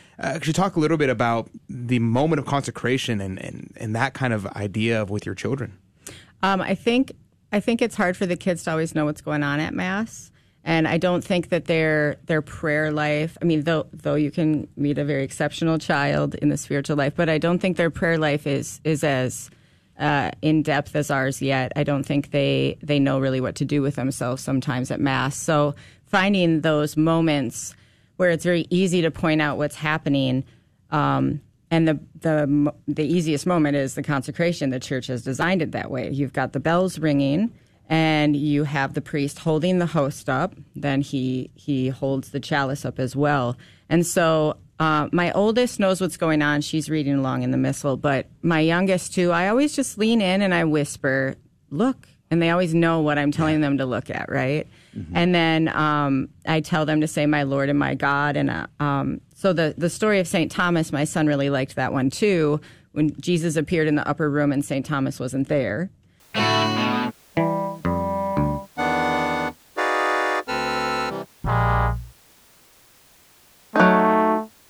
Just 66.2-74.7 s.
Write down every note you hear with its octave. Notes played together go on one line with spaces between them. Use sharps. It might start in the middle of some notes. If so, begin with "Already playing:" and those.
A2 D3 A3 E4 F#4
B2
E3 G3
F2 G3
D2
E2 D#3 B3 D4 F#5
D#4 F#4 G#4 B4 D5 F5
D2 C4 A4 B4 E6 F6
C3 E3 G3
A#1 G3 G#3 A#3
F#3 A3 D#4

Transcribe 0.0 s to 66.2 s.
Uh, could you talk a little bit about the moment of consecration and, and, and that kind of idea of with your children? Um, I think I think it's hard for the kids to always know what's going on at mass, and I don't think that their their prayer life. I mean, though though you can meet a very exceptional child in the spiritual life, but I don't think their prayer life is is as uh, in depth as ours yet. I don't think they they know really what to do with themselves sometimes at mass. So finding those moments where it's very easy to point out what's happening. Um, and the the the easiest moment is the consecration. The church has designed it that way. You've got the bells ringing, and you have the priest holding the host up. Then he he holds the chalice up as well. And so uh, my oldest knows what's going on. She's reading along in the missal, but my youngest too. I always just lean in and I whisper, "Look," and they always know what I'm telling them to look at, right? And then um, I tell them to say, "My Lord and my God," and uh, um, so the the story of Saint Thomas, my son really liked that one too. When Jesus appeared in the upper room and Saint Thomas wasn't there,